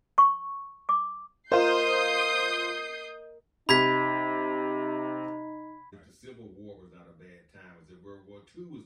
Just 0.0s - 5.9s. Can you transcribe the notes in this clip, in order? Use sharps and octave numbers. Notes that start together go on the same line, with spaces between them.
C#6
D6
F4 A#4 C5 D#5 D#6 G6 C7
C3 D#4 B5 G#6 B6